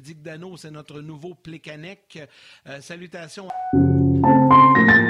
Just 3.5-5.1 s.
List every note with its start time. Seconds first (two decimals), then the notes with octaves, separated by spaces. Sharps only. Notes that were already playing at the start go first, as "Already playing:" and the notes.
Already playing: F#5
3.73 F#2 C#3 F3
4.24 C#3 A3 C4 A5
4.51 C6
4.75 A2 F3 A#3 A#6
4.88 A6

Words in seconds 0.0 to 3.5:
dit que Dano, c'est notre nouveau Plekanec. Euh, salutations